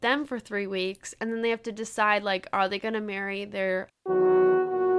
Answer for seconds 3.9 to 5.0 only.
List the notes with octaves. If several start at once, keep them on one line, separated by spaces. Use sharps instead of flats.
E2 D#3 F#3 F#4
A#2 F#4